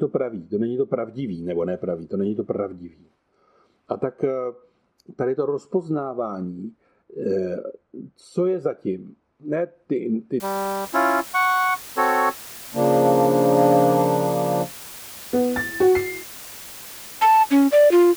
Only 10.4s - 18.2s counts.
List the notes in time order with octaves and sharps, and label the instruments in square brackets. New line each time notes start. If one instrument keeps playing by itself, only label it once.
[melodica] G3
C#4 E4 F4
F#5 C#6
C4 F#4 A4 C#5
[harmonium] C#3 F3 A#3 D4
[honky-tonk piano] B3
A6
F#4
C7
[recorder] A5
C#4
D5
F4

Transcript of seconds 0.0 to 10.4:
to pravý, to není to pravdivý, nebo nepravý, to není to pravdivý. A tak eh, tady to rozpoznávání, eh, co je zatím, ne ty, ty